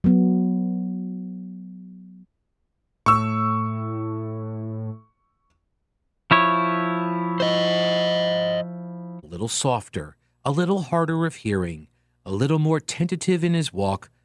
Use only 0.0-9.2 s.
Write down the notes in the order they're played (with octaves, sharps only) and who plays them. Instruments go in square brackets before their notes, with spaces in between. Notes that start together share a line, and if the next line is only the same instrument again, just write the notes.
[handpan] F#3 B3
[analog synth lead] A2 [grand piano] C#6 E6
[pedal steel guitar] F3 E4 C#5
[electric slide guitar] C5 D#5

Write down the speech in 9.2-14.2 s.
little softer, a little harder of hearing, a little more tentative in his walk,